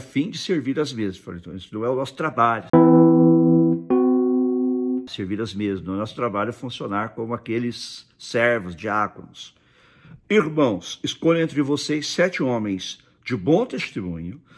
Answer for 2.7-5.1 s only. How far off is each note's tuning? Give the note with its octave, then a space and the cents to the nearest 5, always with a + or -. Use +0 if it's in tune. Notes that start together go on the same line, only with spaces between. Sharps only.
E3 +0 C4 -45 E4 +0
C4 -40 F#4 +0